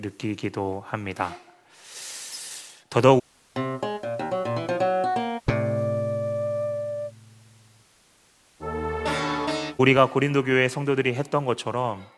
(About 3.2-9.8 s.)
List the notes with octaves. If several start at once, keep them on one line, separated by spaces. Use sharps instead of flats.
C3
G#3
A#2
D#2
F#3
A#2
E3
F3
F#3
F#4
A#3
A2 C3 D5
D#2 A4
B2 C#4 D4
D3 D#4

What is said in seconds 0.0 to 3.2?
느끼기도 합니다. 더더욱